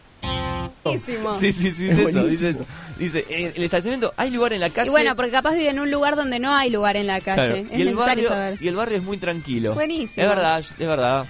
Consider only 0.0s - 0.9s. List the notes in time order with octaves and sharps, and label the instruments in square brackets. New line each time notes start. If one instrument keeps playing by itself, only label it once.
[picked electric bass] E1 C2 G#2 [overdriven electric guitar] F3 [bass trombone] C4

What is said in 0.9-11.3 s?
buenísimo. Sí, sí, sí, Es dice eso, dice eso. Dice, el estacionamiento, hay lugar en la calle. Y bueno, porque capaz vive en un lugar donde no hay lugar en la calle. Claro, Es y, el necesario barrio, saber. y el barrio es muy tranquilo. Buenísimo. Es verdad, es verdad.